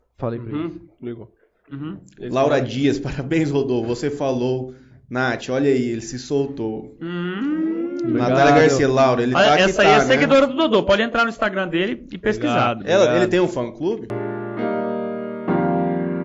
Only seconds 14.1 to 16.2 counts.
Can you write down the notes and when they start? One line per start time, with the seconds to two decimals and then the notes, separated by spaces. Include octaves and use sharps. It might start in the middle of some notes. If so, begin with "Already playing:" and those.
Already playing: A#2 G#3 D4 G4
14.57 G3 A#3 D#4
15.48 F2 D#3 G3 A#3 F4